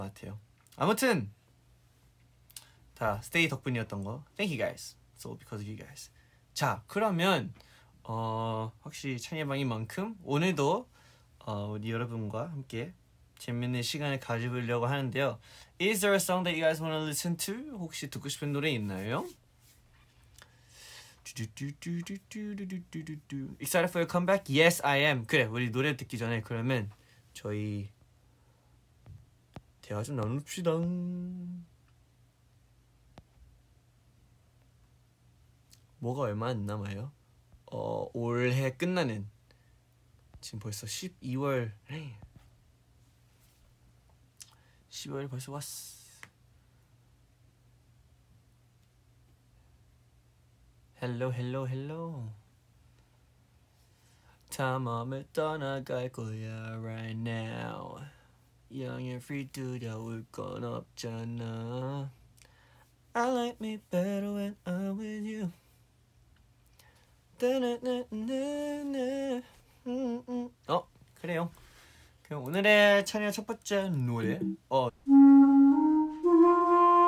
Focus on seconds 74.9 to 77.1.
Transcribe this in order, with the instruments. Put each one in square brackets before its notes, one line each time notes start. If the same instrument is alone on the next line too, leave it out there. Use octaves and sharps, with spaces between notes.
[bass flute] C#4
C#4
D#4
F4
E4
F4
F4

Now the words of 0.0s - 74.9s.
같아요. 아무튼 다 스테이 덕분이었던 거. Thank you guys. It's all because of you guys. 자 그러면 어 확실히 찬이의 방인 만큼 오늘도 어, 우리 여러분과 함께 재밌는 시간을 가져보려고 하는데요. Is there a song that you guys want to listen to? 혹시 듣고 싶은 노래 있나요? Excited for your comeback? Yes, I am. 그래, 우리 노래 듣기 전에 그러면 저희 대화 좀 나눕시다. 뭐가 얼마 안 남아요? 어, 올해 끝나는 지금 벌써 12월 12월 벌써 왔어. 헬로 헬로 헬로 다 맘을 떠나갈 거야 right now 영영 free 두려울 건 없잖아. I like me better when I'm with you. 따나나나나. 어 그래요. 그럼 오늘의 찬이의 첫 번째 노래. 어